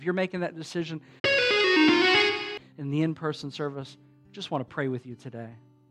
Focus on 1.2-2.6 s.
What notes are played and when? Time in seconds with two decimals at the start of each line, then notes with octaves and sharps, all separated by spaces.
1.25 C#5
1.38 B4
1.51 G#4
1.64 F#4
1.76 D#4
1.89 F4
2.02 F#4
2.14 G#4